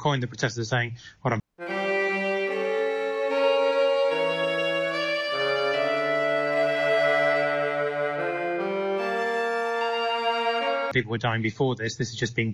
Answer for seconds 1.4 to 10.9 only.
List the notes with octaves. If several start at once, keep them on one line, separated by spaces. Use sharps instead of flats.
F3
G3 G4
G3
C#4 A4
C#4 A#4
C#4
E3 C#5
D5
C#3
D3 E5
E5
F3
G3
A#3 A5
A#5
C#4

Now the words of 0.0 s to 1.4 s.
coin, the protesters are saying, hold on,